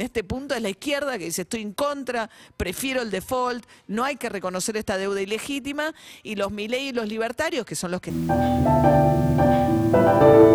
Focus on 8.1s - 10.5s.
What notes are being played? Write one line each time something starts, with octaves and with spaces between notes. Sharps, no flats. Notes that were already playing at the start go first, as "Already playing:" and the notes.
Already playing: E2
E1 D5 G5
D2
E5 A5
D3 D5 G5
E1
B3 D5 G5
A2
G3 B4 E5
D5 G5
A1 A4 D5
E4 A4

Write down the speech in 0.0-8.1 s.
este punto es la izquierda, que dice estoy en contra, prefiero el default, no hay que reconocer esta deuda ilegítima, y los Milei y los libertarios, que son los que